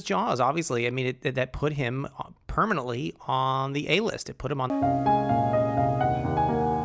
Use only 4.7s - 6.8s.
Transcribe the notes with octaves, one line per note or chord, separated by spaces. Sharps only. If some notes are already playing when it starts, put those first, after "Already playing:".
Already playing: C#4 D#5
C2 F5
G#3 G#5
A#2 F5
C#4 D#5
C2 F5
D#2 F#5
D#2
G#5
A#3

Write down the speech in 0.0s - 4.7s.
Jaws. Obviously, I mean it, that put him permanently on the A list. It put him on